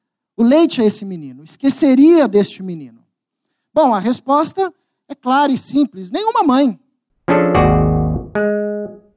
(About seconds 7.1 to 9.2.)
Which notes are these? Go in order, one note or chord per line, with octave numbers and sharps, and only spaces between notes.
F3 C#4 D4 G#4 A4
G#1 D#2 F#4 G#4 D5
G#3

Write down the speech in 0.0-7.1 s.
o leite a esse menino, esqueceria deste menino? Bom, a resposta é clara e simples: nenhuma mãe.